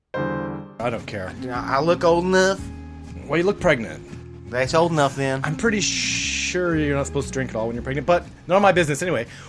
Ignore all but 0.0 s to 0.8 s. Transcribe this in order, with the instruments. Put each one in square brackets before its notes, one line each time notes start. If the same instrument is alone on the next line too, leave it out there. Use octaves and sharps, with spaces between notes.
[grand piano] E2 D3 G3 C5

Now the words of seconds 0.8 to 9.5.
I don't care. I I look old enough. Well, you look pregnant. That's old enough then. I'm pretty sure you're not supposed to drink at all when you're pregnant, but none of my business anyway.